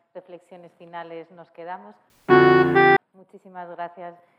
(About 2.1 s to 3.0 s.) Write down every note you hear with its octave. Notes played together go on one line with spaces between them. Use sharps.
F2 D3 F3 F#4
G4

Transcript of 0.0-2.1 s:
reflexiones finales nos quedamos.